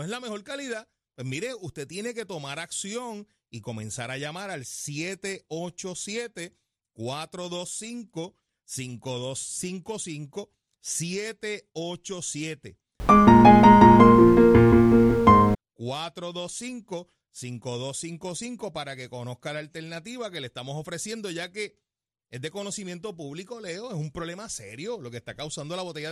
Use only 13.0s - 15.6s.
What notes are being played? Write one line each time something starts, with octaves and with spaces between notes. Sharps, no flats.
G#3 D6
A#2 A#5
G#3 G#5
G#3 A#5
A#2 A#5
A#3 C6
F3
A#3
A#2
A#2
A#3
A#3
G#2 C6